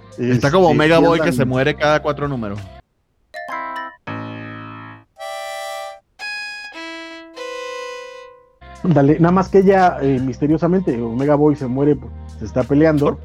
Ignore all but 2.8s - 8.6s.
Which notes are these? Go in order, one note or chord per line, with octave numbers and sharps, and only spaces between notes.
D#5 F5 A6
C4 E4 C6 G#6 C7
B5 A6 A#6
A1
D5 E5 G5
G#5
E4
B4 C5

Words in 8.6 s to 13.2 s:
Dale, nada más que ella eh, misteriosamente, Omega Boy se muere, se está peleando.